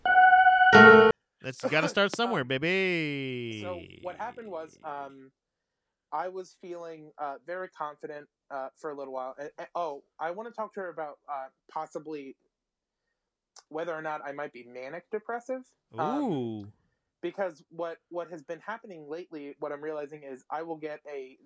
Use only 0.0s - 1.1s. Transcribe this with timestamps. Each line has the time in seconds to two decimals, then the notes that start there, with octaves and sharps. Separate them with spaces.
0.06 F#5
0.73 A3 A#4